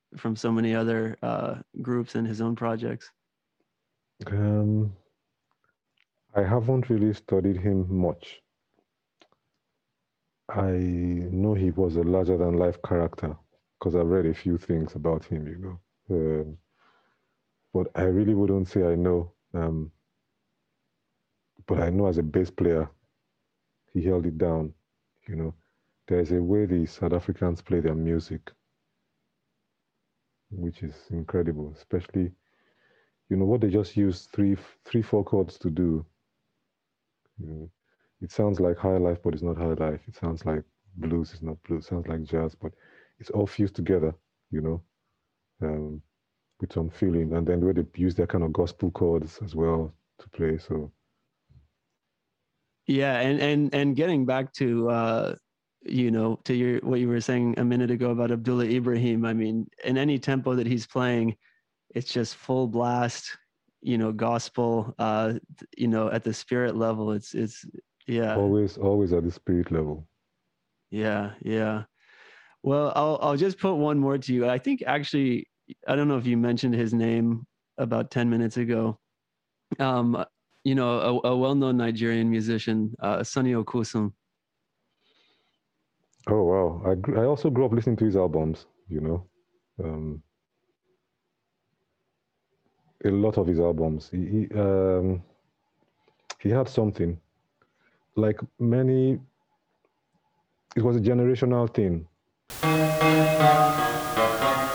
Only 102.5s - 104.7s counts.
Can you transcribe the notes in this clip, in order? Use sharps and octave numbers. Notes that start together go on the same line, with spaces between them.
D#3
D#3
D3
A#2
A2
C3